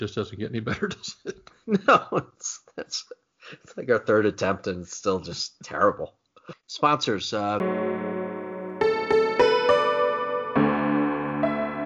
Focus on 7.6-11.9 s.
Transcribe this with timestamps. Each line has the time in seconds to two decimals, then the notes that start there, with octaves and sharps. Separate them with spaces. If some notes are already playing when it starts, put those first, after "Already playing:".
Already playing: G#2 F#3 A3 C#5
8.81 A4
9.10 A4
9.39 B4
9.69 D5
10.56 D2 D3 A3
11.43 E5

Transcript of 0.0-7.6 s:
just doesn't get any better, does it? No, it's that's it's like our third attempt and it's still just terrible. Sponsors: uh,